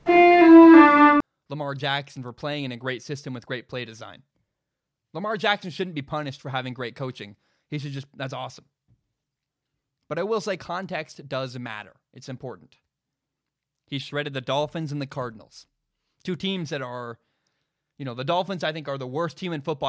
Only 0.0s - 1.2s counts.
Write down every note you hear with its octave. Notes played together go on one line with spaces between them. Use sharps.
F4
E4
D4